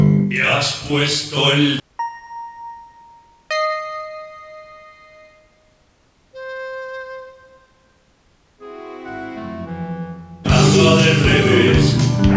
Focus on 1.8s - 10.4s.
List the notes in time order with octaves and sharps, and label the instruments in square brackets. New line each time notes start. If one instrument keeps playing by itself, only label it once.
[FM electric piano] A#5
[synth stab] D#5 C7
[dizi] C5
[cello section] C4 E4 F#4 [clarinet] G#4
[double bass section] G#1 [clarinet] F#5
[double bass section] F#1 F2 [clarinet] A3
[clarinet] E3